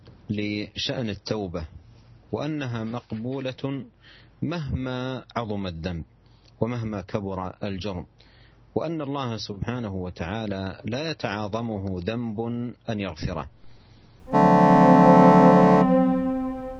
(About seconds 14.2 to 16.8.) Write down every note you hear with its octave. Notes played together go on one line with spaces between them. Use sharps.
D3 F3 F#3 A3 C4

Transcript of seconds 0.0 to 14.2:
لشأن التوبة وأنها مقبولة مهما عظم الذنب ومهما كبر الجرم وأن الله سبحانه وتعالى لا يتعاظمه ذنب أن يغفره